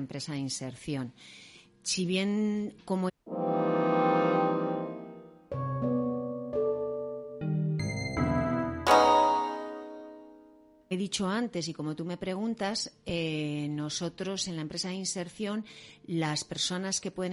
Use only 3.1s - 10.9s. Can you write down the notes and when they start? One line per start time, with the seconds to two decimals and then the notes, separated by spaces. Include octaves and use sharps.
3.29 E3 F3 G3 A#3 C4 D#4
5.52 C3 C#5
5.82 B3 D5
6.53 A4 D5
7.41 D#3 G3
7.79 C2 G#2 C7
8.17 E2 B2 D3 E4
8.87 G#3 B3 C#4 D#4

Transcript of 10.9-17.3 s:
he dicho antes y como tú me preguntas, eh, nosotros en la empresa de inserción, las personas que pueden